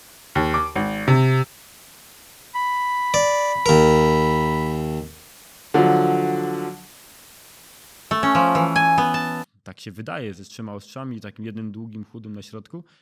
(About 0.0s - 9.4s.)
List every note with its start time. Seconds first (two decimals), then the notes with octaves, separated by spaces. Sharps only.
0.35 D#2
0.54 D6
0.76 G#1
1.08 C3
2.55 B5
3.14 D5
3.66 D#2 A#4
5.74 D3 F3 F#3
8.11 A3
8.23 C#4
8.35 F3
8.55 E3
8.76 G#5
8.98 B3
9.14 A5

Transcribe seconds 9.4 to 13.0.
tak się wydaje, ze trzema ostrzami i takim jednym długim, chudym na środku.